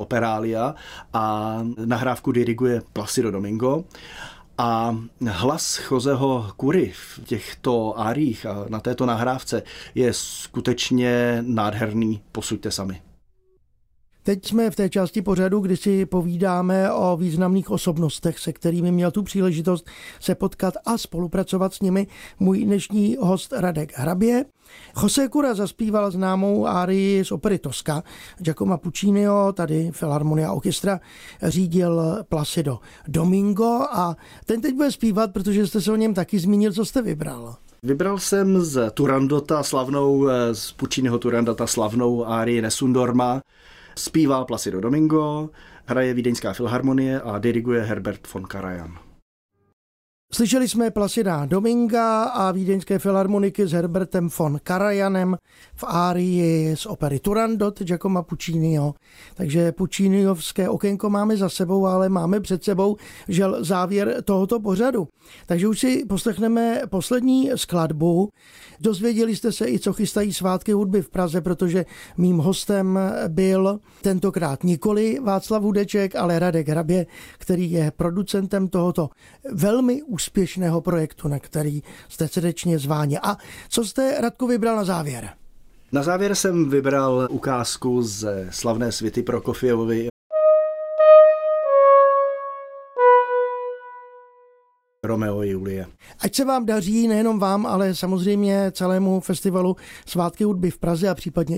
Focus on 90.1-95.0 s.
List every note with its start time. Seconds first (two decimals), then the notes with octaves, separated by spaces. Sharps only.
90.33 D#5
90.99 D#5
91.66 C#5
92.98 B4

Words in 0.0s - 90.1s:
Operalia a nahrávku diriguje Placido Domingo. A hlas Joseho Kury v těchto áriích a na této nahrávce je skutečně nádherný, posuďte sami. Teď jsme v té části pořadu, kdy si povídáme o významných osobnostech, se kterými měl tu příležitost se potkat a spolupracovat s nimi můj dnešní host Radek Hrabě. Jose Cura zaspíval známou árii z opery Toska. Giacomo Puccinio, tady Filharmonia Orchestra, řídil Placido Domingo a ten teď bude zpívat, protože jste se o něm taky zmínil, co jste vybral. Vybral jsem z Turandota slavnou, eh, z Pucciniho Turandota slavnou árii Nesundorma, Zpívá Placido Domingo, hraje Vídeňská filharmonie a diriguje Herbert von Karajan. Slyšeli jsme Placida Dominga a vídeňské filharmoniky s Herbertem von Karajanem v árii z opery Turandot Giacomo Pucciniho. Takže Pucciniovské okénko máme za sebou, ale máme před sebou žel závěr tohoto pořadu. Takže už si poslechneme poslední skladbu. Dozvěděli jste se i, co chystají svátky hudby v Praze, protože mým hostem byl tentokrát nikoli Václav Hudeček, ale Radek Hrabě, který je producentem tohoto velmi úspěšného projektu, na který jste srdečně zváni. A co jste, Radku, vybral na závěr? Na závěr jsem vybral ukázku ze slavné svity Prokofievovi